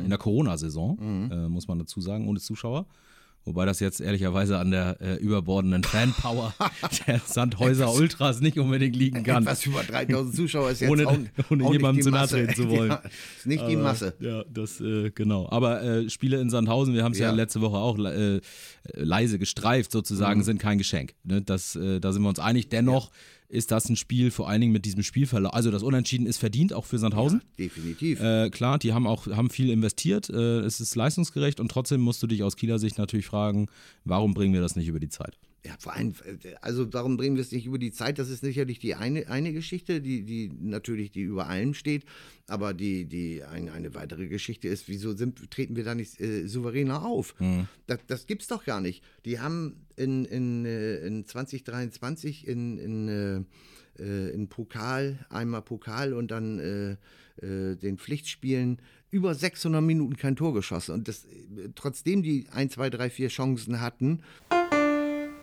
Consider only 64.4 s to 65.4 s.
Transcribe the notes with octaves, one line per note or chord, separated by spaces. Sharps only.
F4
D4